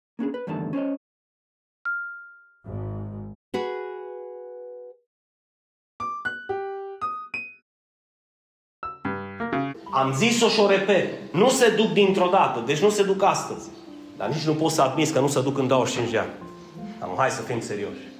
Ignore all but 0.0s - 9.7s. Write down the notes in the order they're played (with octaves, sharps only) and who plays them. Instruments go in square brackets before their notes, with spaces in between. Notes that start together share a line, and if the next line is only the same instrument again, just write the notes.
[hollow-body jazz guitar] A#3 C#4 D4 G#4
B4
E2 G2 D3 D#3 A3 A5
C#4 C5 C#5 D#5
[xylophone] F6
[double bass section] G#1 G#2
[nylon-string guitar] F#4 G#4 B4
[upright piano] D6
F#6
G4
D#6
D#7
[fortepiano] E6
G2
A#3
C#3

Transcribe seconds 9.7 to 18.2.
am zis-o și o repet, nu se duc dintr-o dată, deci nu se duc astăzi. Dar nici nu pot să admis că nu se duc în 25 de ani. Am, hai să fim serioși.